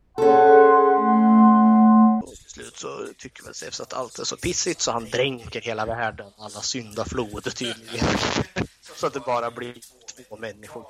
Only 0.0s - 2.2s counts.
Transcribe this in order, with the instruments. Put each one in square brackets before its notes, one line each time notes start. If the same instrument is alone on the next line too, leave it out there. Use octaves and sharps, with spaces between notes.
[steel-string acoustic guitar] C#4 A4 [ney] G#4 [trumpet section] F#5 C6
[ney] A3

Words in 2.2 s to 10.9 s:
och till slut så tycker väl Zeus att allt är så pissigt så han dränker hela världen, alla syndaflod tydligen. så att det bara blir två människor